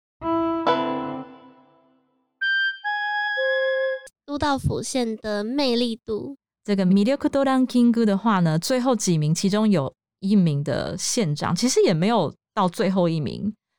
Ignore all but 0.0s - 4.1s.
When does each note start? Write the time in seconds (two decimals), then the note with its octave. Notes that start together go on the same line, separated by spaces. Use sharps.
0.23 E4
0.67 D3 C4 E4 A4 B4
2.41 G6
2.84 G#5 G#6
3.37 C5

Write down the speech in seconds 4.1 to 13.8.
都道府县的魅力度。这个 m i l i k d o ranking 歌的话呢，最后几名其中有一名的县长，其实也没有到最后一名，